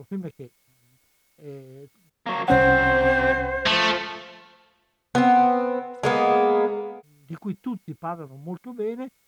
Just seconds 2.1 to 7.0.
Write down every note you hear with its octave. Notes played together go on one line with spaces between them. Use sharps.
F#3 A#3
C2 F#3 C4 C#4 C5 F#5
F3 A3
B3 C4
G#3 A#3 B3